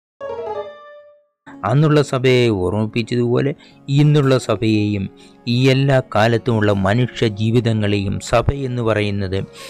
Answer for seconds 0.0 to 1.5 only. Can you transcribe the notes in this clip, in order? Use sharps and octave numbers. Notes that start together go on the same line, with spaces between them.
C#5
A#4
E5
G#4
D5